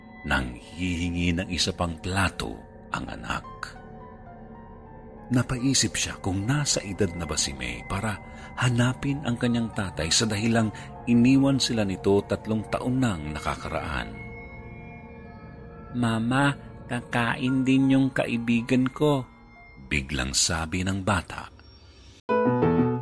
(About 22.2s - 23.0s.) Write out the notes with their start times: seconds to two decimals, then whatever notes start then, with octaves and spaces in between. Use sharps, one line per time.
22.29 A3 B4
22.45 B2
22.62 E2 A4
22.78 B2